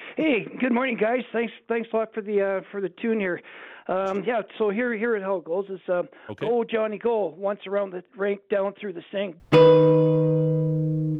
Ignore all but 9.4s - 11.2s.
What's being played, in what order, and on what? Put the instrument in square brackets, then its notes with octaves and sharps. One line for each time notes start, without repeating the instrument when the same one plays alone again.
[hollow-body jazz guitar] D#3 B4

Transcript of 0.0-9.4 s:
Hey, good morning, guys. Thanks, thanks a lot for the uh, for the tune here. Um, yeah, so here here it how it goes. Is uh, Okay. go Johnny go once around the rank down through the sink.